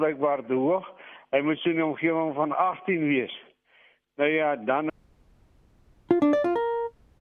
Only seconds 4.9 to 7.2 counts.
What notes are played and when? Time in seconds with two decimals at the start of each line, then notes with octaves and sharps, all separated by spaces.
6.11 F4
6.22 D4
6.33 D5
6.44 F4
6.56 A#4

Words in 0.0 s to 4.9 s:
blykbaar te hoog. Hy moet so 'n omgewing van 18 wees. Nou ja, dan